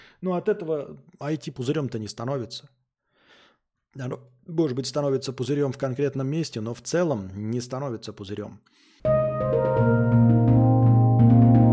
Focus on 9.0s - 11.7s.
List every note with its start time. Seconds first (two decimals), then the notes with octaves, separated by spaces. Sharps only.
9.05 C3 G#3 D#5
9.40 C3 G#3 C5
9.53 A#4
9.65 A#4
9.76 A#2 A#3 A#4
10.12 A#2 A#3
10.30 D#4
10.48 A#2 G#3 C4
10.83 A#2 G#3
11.19 A#2 G#3 A#3
11.30 C4
11.42 C4
11.55 G#3 D#4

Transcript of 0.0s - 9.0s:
ну от этого IT пузырем-то не становится. Оно, может быть, становится пузырем в конкретном месте, но в целом не становится пузырем.